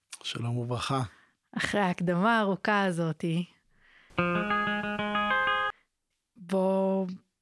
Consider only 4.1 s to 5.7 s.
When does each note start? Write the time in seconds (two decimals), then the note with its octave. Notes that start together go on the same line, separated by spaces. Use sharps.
4.19 F3
4.35 G#3
4.50 G#4
4.67 G#3
4.83 G#3
4.99 G#3
5.15 G#4
5.30 C5
5.47 G#4